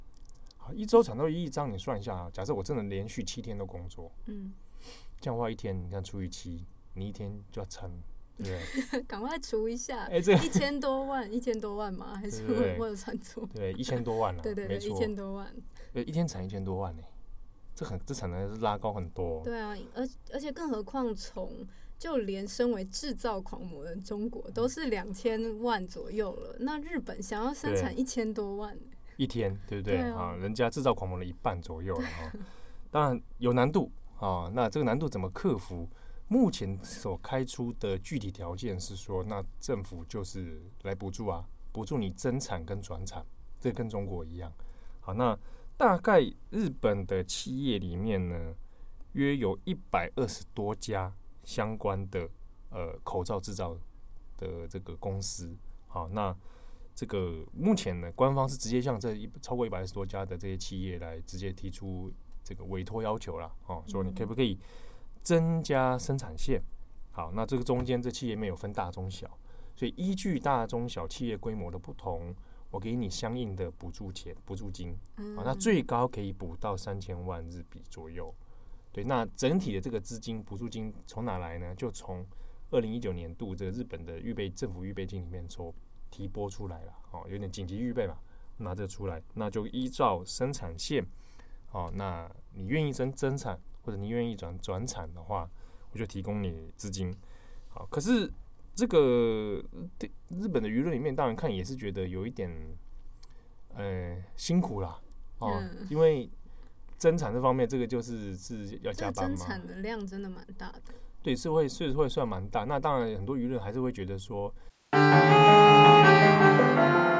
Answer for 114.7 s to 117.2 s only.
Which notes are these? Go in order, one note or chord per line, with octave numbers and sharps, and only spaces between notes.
D3 G4
D#2
D#2 G#4
G#3
D3
D#2
D#2 G4
G#3
D3 G4
B3
D2 F4
F3